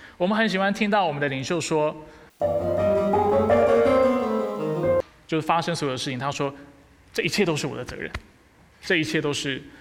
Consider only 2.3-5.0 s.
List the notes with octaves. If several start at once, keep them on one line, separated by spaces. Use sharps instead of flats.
E3 D5
F3 D#5
G3 D#5
G3
G#3 G#4
A3 C#5
A#3 D5
A#3 C#5
C4 C5
B3
A3
G#3
D#3
F3
C5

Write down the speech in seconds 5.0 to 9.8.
就是发生所有事情，他说这一切都是我的责任，这一切都是